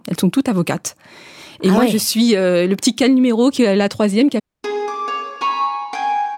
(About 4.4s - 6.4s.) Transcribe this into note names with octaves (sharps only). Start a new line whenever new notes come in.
G#4
D6
C#5
G#5 A#5 B5 C#6
G5 G#5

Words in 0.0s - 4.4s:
Elles sont toutes avocates. Et ah moi, je suis le petit cas numéro qui est la troisième qui a